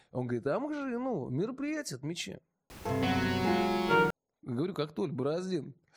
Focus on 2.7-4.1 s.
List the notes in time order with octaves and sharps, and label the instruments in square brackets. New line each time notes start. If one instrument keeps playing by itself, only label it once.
[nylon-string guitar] G2 C3 [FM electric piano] A4
[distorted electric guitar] F#3 [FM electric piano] B3
[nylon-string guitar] G#3 F4
[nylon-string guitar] D3 F#4 D5 [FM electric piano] E3 [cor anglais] A#4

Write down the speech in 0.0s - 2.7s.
Он говорит, а мы же, ну, мероприятие отмечаем.